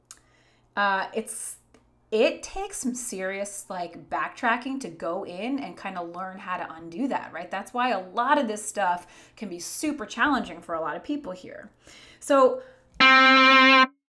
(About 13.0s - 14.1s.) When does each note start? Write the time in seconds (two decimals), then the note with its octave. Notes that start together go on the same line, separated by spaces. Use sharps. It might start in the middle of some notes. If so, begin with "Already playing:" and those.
13.01 C4